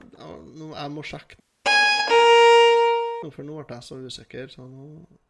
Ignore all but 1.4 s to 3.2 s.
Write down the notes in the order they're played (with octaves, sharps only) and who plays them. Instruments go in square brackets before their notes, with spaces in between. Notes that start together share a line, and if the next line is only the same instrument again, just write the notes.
[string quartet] G#5
A#4